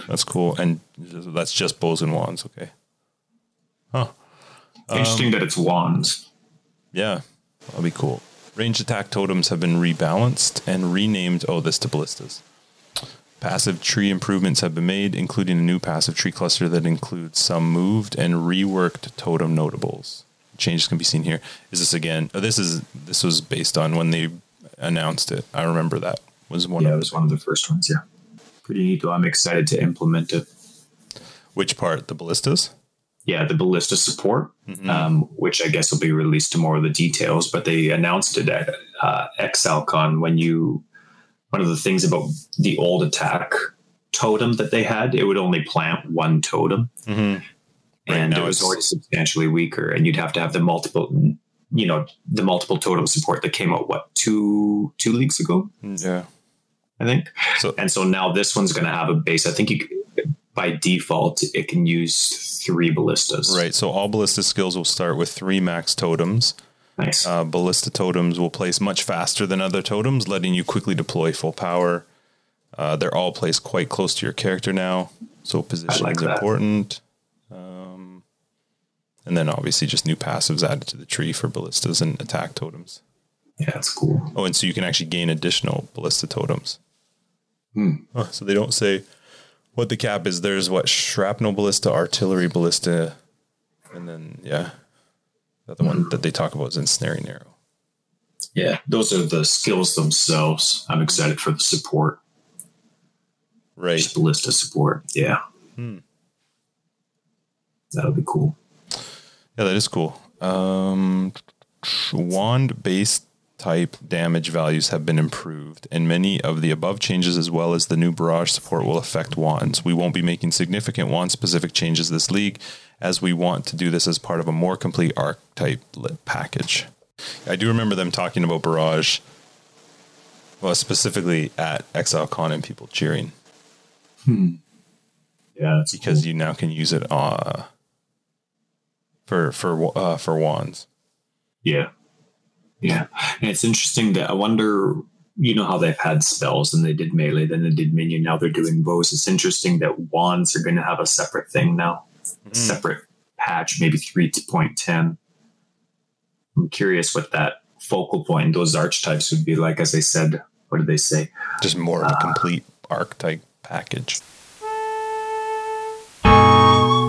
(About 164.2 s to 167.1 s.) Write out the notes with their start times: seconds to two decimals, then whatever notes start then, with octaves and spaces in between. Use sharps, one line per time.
164.63 A4
166.25 G2 B2 G#3 D#4 A4 G#5 C#6